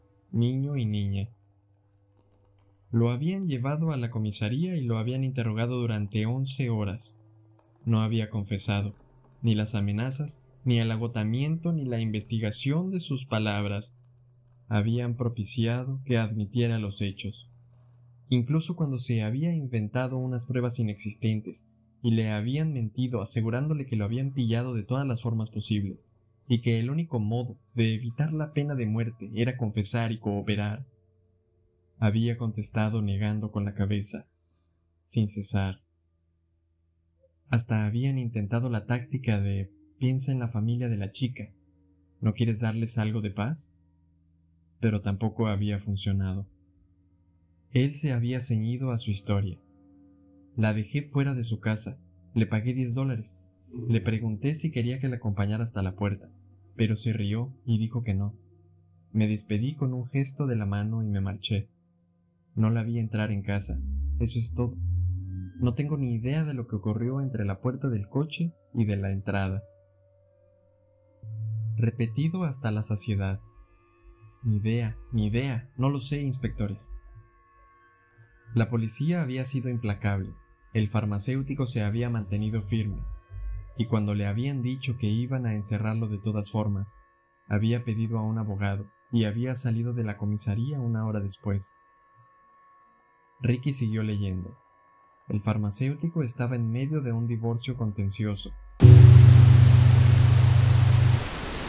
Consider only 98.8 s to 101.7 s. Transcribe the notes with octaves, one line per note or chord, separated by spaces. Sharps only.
E2 G2 B2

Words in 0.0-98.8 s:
niño y niña. Lo habían llevado a la comisaría y lo habían interrogado durante once horas. No había confesado, ni las amenazas, ni el agotamiento, ni la investigación de sus palabras habían propiciado que admitiera los hechos incluso cuando se había inventado unas pruebas inexistentes y le habían mentido asegurándole que lo habían pillado de todas las formas posibles, y que el único modo de evitar la pena de muerte era confesar y cooperar. Había contestado negando con la cabeza, sin cesar. Hasta habían intentado la táctica de piensa en la familia de la chica. ¿No quieres darles algo de paz? Pero tampoco había funcionado. Él se había ceñido a su historia. La dejé fuera de su casa, le pagué 10 dólares. Le pregunté si quería que la acompañara hasta la puerta, pero se rió y dijo que no. Me despedí con un gesto de la mano y me marché. No la vi entrar en casa, eso es todo. No tengo ni idea de lo que ocurrió entre la puerta del coche y de la entrada. Repetido hasta la saciedad. Ni idea, ni idea, no lo sé, inspectores. La policía había sido implacable, el farmacéutico se había mantenido firme, y cuando le habían dicho que iban a encerrarlo de todas formas, había pedido a un abogado y había salido de la comisaría una hora después. Ricky siguió leyendo. El farmacéutico estaba en medio de un divorcio contencioso.